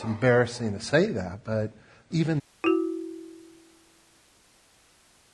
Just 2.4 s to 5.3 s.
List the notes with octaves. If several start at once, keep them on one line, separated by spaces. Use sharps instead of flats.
E4 F#4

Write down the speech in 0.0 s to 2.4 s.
embarrassing to say that, but even